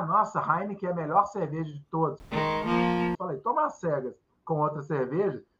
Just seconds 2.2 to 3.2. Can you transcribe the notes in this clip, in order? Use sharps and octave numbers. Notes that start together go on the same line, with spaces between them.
D#3 G#3
F3 A#3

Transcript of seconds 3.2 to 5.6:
Falei, toma as cegas com outra cerveja,